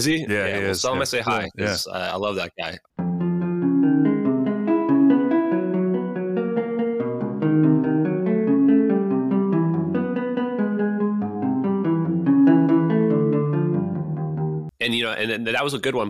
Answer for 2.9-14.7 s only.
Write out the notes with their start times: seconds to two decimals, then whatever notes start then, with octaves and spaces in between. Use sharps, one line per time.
2.99 F2
3.21 F3
3.42 F3
3.62 C#3
3.83 D#3
4.05 G#3
4.25 C3
4.46 G#3
4.67 E4
4.89 C#3
5.10 B3
5.31 E4
5.52 F#3
5.74 F#3
5.94 B3
6.16 F#3
6.37 A#3
6.57 A#3
6.79 A#3
7.00 B2
7.21 C#2
7.42 D#3
7.63 C3
7.84 D#3
8.05 F#3
8.26 A3
8.47 C#3
8.68 A3
8.90 G3
9.11 C3
9.31 G3
9.52 E3
9.74 F#2
9.95 B3
10.16 B3
10.37 B3
10.59 G#3
10.79 G#3
11.00 G#3
11.22 G#2
11.42 C3
11.64 G3
11.84 E3
12.05 F2
12.26 C#3
12.47 E3
12.69 E3
12.90 A3
13.10 D3
13.33 D3
13.53 F3
13.74 G2
13.95 D#2
14.17 D#2
14.37 D#2